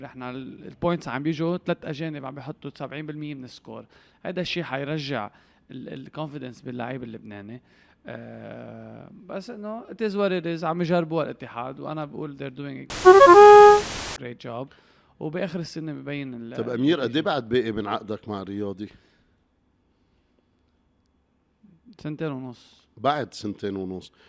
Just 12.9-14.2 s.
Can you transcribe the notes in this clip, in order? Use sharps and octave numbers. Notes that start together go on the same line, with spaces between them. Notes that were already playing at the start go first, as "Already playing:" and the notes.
F#4
G4
C#5
F4
G#4